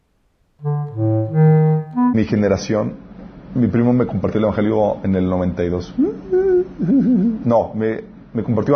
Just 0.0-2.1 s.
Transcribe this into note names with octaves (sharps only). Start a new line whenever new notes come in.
D3
A2
D#3
B3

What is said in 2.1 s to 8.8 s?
mi generación, mi primo me compartió el Evangelio en el 92. No, me, compartió